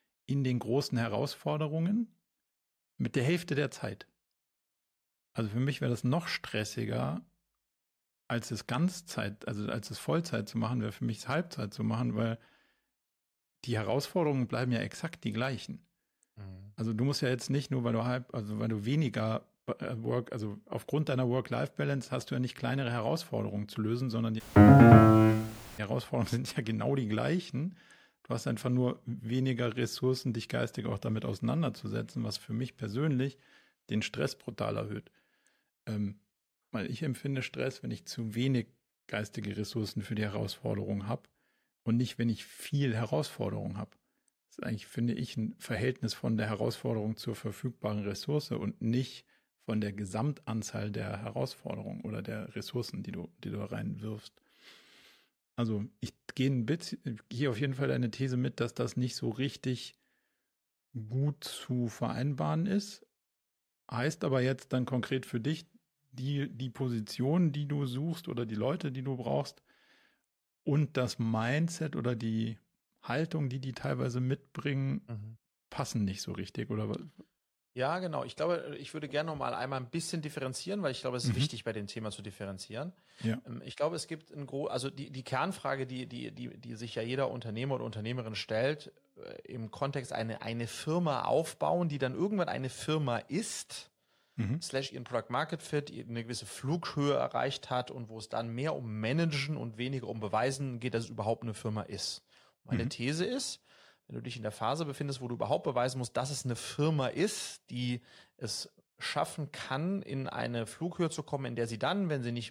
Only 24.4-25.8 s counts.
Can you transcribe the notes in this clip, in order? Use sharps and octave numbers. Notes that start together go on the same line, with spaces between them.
G#2
C#3
A#2
A2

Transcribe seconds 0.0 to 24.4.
in den großen Herausforderungen mit der Hälfte der Zeit. Also für mich wäre das noch stressiger, als es Ganzzeit, also als es Vollzeit zu machen, wäre für mich es Halbzeit zu machen, weil die Herausforderungen bleiben ja exakt die gleichen. Also du musst ja jetzt nicht nur, weil du halb, also weil du weniger äh, Work, also aufgrund deiner Work-Life-Balance hast du ja nicht kleinere Herausforderungen zu lösen, sondern die